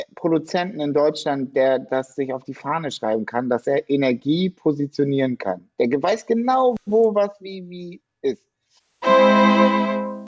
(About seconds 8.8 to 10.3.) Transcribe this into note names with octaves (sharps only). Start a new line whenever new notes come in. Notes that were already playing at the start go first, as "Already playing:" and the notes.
G#3 C4 E4 C5